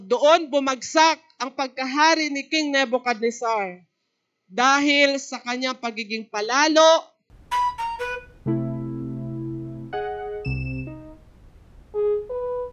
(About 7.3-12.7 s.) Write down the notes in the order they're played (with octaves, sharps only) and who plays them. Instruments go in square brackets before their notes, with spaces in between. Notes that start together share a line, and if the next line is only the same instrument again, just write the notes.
[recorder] B5
A#5
B4
[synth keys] C3 A3 E4
G#4 D#5 F#5
C2 C3 E7
D#4
[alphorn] G#4
B4